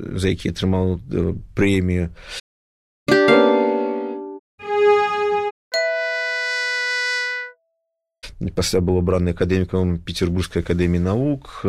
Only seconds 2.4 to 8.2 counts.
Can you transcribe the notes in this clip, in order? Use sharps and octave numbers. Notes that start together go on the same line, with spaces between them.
D4 G4
A#3 B3 C#4 F5
G#4
B4 E5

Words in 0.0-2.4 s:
за які атрымаў прэмію